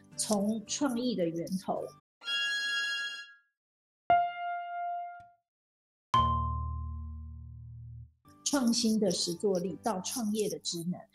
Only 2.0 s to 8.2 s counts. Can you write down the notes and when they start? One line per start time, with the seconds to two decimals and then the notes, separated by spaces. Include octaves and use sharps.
2.24 F6 G#6
4.10 F5
6.14 D#2 A#2 C6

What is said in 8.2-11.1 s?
创新的实作力到创业的职能。